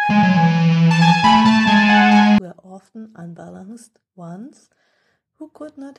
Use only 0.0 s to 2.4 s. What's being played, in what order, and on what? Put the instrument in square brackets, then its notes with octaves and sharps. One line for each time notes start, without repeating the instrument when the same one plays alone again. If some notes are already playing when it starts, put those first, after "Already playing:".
Already playing: [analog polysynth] G#5
[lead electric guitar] G#3
F#3
E3
[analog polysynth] A5
G#5
G#5
[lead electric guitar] A3 [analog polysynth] B5
[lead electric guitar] A3 [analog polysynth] A5
[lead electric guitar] G#3 [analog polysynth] G#5
[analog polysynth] F#5
G#5